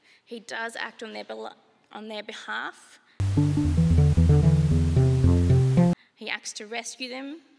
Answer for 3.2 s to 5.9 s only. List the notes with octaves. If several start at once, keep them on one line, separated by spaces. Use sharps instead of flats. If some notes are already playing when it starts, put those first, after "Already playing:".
Already playing: G2
D3 D4
D4
E2
E3
E2
D3
E2 E3
D3
D3 E3
E2
C3
F2
C3
F3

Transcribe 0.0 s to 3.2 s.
he does act on their, on their behalf,